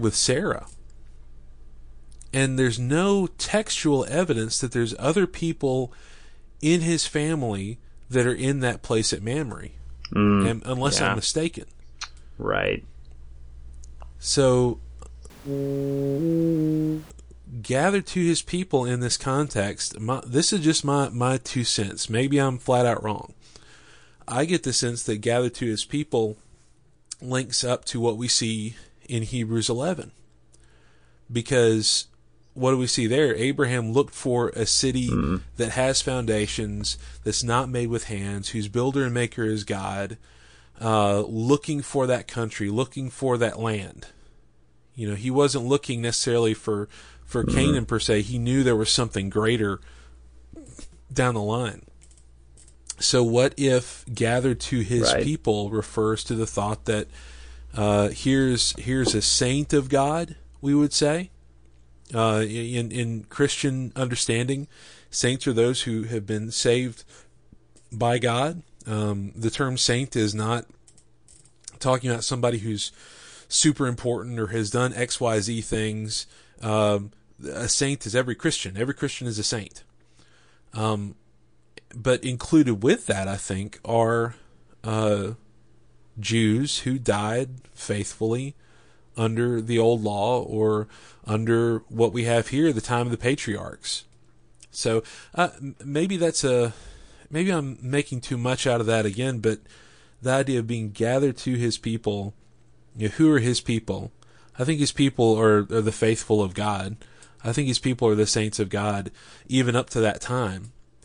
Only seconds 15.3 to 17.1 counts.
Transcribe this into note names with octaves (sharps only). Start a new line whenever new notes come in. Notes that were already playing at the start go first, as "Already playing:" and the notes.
C#3
E3
D#3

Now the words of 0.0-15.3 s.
with Sarah. And there's no textual evidence that there's other people in his family that are in that place at Mamre, mm, unless yeah. I'm mistaken. Right. So,